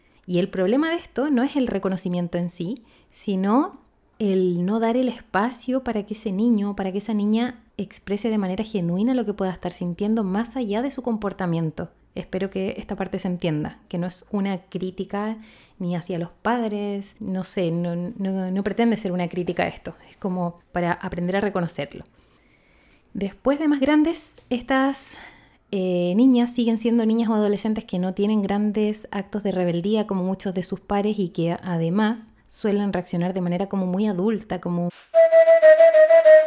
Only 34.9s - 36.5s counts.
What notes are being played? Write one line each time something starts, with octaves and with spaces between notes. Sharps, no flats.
E5
E5
E5
D#5
E5
D#5
E5
D#5